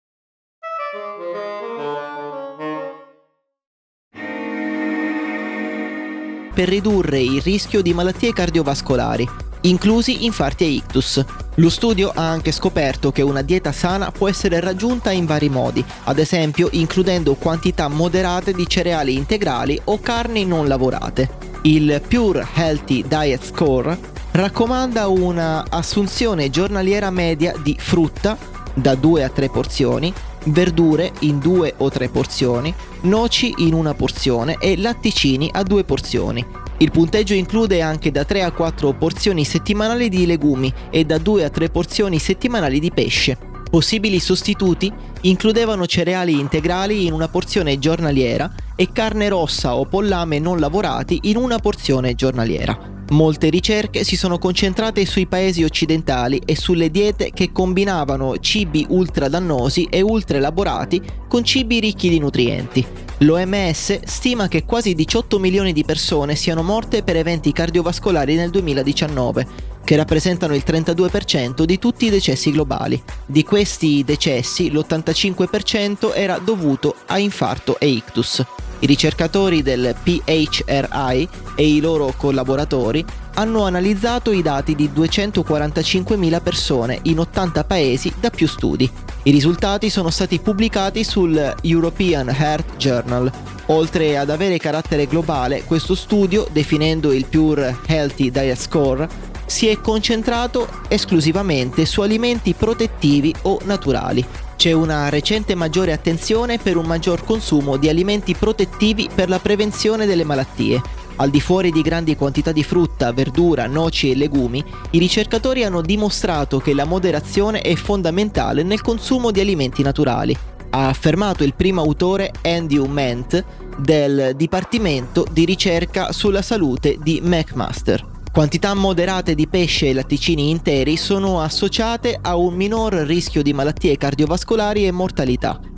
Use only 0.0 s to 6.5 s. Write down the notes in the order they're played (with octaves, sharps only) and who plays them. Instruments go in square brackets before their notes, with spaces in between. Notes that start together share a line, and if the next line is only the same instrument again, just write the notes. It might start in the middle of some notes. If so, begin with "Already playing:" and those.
[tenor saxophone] E5
D5
G#3
F3
G#3
A#3
D3
D4
D3
C#4
D#3
C#4
[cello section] A3 C4 D4 D#4 F#4 A#4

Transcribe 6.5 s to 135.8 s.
per ridurre il rischio di malattie cardiovascolari, inclusi infarti e ictus. Lo studio ha anche scoperto che una dieta sana può essere raggiunta in vari modi, ad esempio includendo quantità moderate di cereali integrali o carni non lavorate. Il Pure Healthy Diet Score raccomanda una assunzione giornaliera media di frutta da 2 a 3 porzioni, verdure in 2 o 3 porzioni, noci in una porzione e latticini a 2 porzioni. Il punteggio include anche da 3 a 4 porzioni settimanali di legumi e da 2 a 3 porzioni settimanali di pesce. Possibili sostituti includevano cereali integrali in una porzione giornaliera e carne rossa o pollame non lavorati in una porzione giornaliera. Molte ricerche si sono concentrate sui paesi occidentali e sulle diete che combinavano cibi ultra dannosi e ultra elaborati con cibi ricchi di nutrienti. L'OMS stima che quasi 18 milioni di persone siano morte per eventi cardiovascolari nel 2019, che rappresentano il 32% di tutti i decessi globali. Di questi decessi l'85% era dovuto a infarto e ictus. I ricercatori del PHRI e i loro collaboratori hanno analizzato i dati di 245.000 persone in 80 paesi da più studi. I risultati sono stati pubblicati sul European Heart Journal. Oltre ad avere carattere globale, questo studio, definendo il Pure Healthy Diet Score, si è concentrato esclusivamente su alimenti protettivi o naturali, c'è una recente maggiore attenzione per un maggior consumo di alimenti protettivi per la prevenzione delle malattie. Al di fuori di grandi quantità di frutta, verdura, noci e legumi, i ricercatori hanno dimostrato che la moderazione è fondamentale nel consumo di alimenti naturali. Ha affermato il primo autore Andrew Ment del Dipartimento di ricerca sulla salute di McMaster. Quantità moderate di pesce e latticini interi sono associate a un minor rischio di malattie cardiovascolari e mortalità.